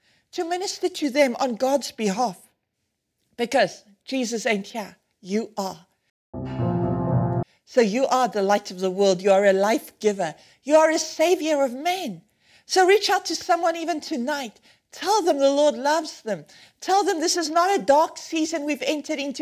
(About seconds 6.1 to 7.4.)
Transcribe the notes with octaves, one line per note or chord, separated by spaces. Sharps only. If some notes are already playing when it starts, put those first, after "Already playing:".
C2
A#2 F3
C2
A#2 F3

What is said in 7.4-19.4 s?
So you are the light of the world. You are a life giver. You are a savior of men. So reach out to someone even tonight. Tell them the Lord loves them. Tell them this is not a dark season we've entered into.